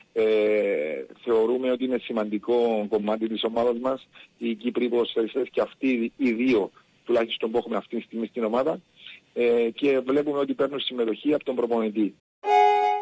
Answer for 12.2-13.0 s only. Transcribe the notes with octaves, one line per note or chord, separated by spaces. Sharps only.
G#4 F#5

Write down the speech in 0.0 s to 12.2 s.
Ε, θεωρούμε ότι είναι σημαντικό κομμάτι της ομάδας μας οι Κύπροι ποδοσφαιριστές και αυτοί οι δύο τουλάχιστον που έχουμε αυτή τη στιγμή στην ομάδα ε, και βλέπουμε ότι παίρνουν συμμετοχή από τον προπονητή.